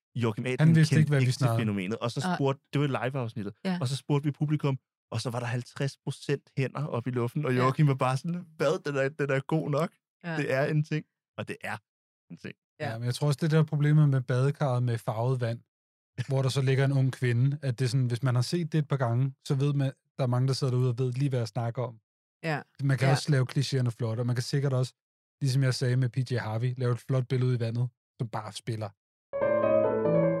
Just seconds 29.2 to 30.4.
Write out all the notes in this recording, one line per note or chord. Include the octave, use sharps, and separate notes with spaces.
C#5
A2 C5 D5
A2 C#5 D#5
A2 A4 B4
E3 D5
C#5
C5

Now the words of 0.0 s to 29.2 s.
Joachim Adrian Han vidste kendte ikke, hvad vi snakkede. fænomenet. Og så spurgte, det var live-afsnittet, Ja. og så spurgte vi publikum, og så var der 50 procent hænder op i luften, og Joachim var bare sådan, hvad, den er, den er god nok. Ja. Det er en ting, og det er en ting. Ja. Ja, men jeg tror også, det der problemet med badekarret med farvet vand, hvor der så ligger en ung kvinde, at det er sådan, hvis man har set det et par gange, så ved man, der er mange, der sidder derude og ved lige, hvad jeg snakker om. Ja. Man kan Ja. ja. også lave klichéerne flot, og man kan sikkert også, ligesom jeg sagde med PJ Harvey, lave et flot billede ud i vandet, som bare spiller